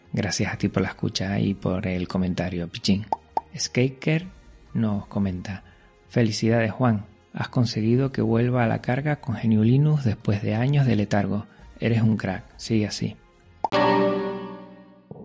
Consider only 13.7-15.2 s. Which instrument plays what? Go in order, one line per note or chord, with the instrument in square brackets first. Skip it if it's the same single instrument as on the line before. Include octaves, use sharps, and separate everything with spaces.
[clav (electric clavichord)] B1 G3 D4 C#5 A#5